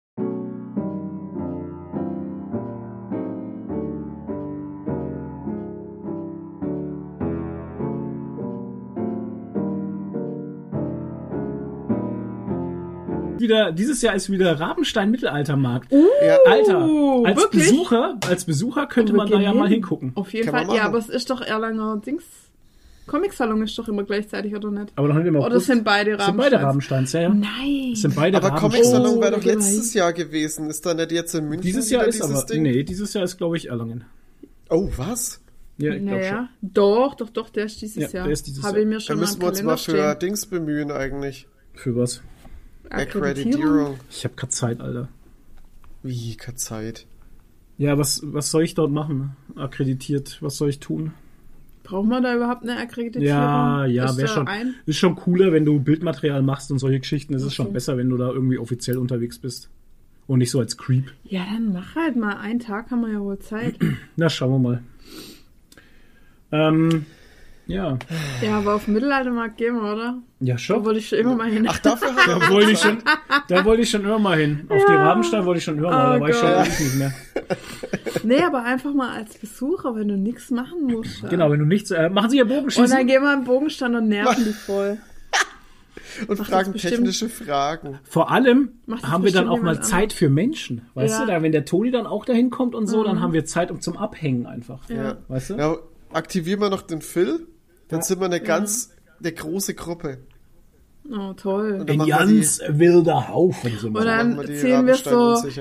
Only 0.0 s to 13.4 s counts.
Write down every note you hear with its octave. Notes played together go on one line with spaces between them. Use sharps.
B2 F#3 A3 C#4
F#2 D#3 G3
F2 D3 F3
G2 E3 G3 C4 F4
C2 A#2 G3
A2 F#3 A3 C4 D#4
D#2 D3 F#3 A3
G2 D3 G3
D#2 C#3 F#3 A#3 D#4
G#2 F3 G#3
G2 E3 G3
D2 D3 F#3
E2 C3 E3 G#3
C#3 F3 A3
B2 G3 A#3
A2 F#3 A3 C4 F4
G2 D#3 G3 A#3
D3 F#3 A#3
F2 C3 E3 A3 D4
D2 C#3 F3 G#3 C#4
A#2 G3 B3 D#4
F2 C3 F3
D#2 D3 F3 A3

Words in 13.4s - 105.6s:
wieder, dieses Jahr ist wieder Rabenstein Mittelaltermarkt. Uh, Alter, als wirklich? Besucher, als Besucher könnte man da ja hin? mal hingucken. Auf jeden Kann Fall, ja, aber es ist doch Erlanger Dings. Comic-Salon ist doch immer gleichzeitig, oder nicht? Aber noch nicht immer. Oder sind beide Rabensteins? Sind beide Rabensteins, ja, ja. Nein. sind beide aber Comic-Salon oh, wäre doch letztes Jahr gewesen. Ist da nicht jetzt in München Dieses Jahr ist aber, Ding? nee, dieses Jahr ist, glaube ich, Erlangen. Oh, was? Ja, ich naja, schon. doch, doch, doch, der ist dieses ja, Jahr. Der ist dieses Habe ich mir schon Da müssen wir uns mal für stehen. Dings bemühen eigentlich. Für was? Akkreditierung. Ich habe keine Zeit, Alter. Wie, keine Zeit? Ja, was, was soll ich dort machen? Akkreditiert, was soll ich tun? Braucht man da überhaupt eine Akkreditierung? Ja, ja, wäre schon. Ein? Ist schon cooler, wenn du Bildmaterial machst und solche Geschichten. Es ist schon besser, wenn du da irgendwie offiziell unterwegs bist. Und nicht so als Creep. Ja, dann mach halt mal. Einen Tag haben wir ja wohl Zeit. Na, schauen wir mal. Ähm, ja. Ja, aber auf dem Mittelaltermarkt gehen wir, oder? Ja, schon. Da wollte ich schon immer mal hin. Ach, dafür da wollte ich schon, Da wollte ich schon immer mal hin. Auf ja. die Rabenstein wollte ich schon immer mal, oh da war ich schon ewig nicht mehr. Nee, aber einfach mal als Besucher, wenn du nichts machen musst. Ja. Genau, wenn du nichts, äh, machen sie ja Bogenschießen. Und dann gehen wir im Bogenstand und nerven die voll. und Macht fragen technische Fragen. Vor allem haben wir dann auch mal Zeit für Menschen. Weißt ja. du, da, wenn der Toni dann auch dahin kommt und so, mhm. dann haben wir Zeit um zum Abhängen einfach. Ja. Weißt du? Ja, aktivieren wir noch den Phil, dann ja. sind wir eine ganz, eine große Gruppe. Oh, toll. Ein ganz wilder Haufen. So und dann ziehen wir so,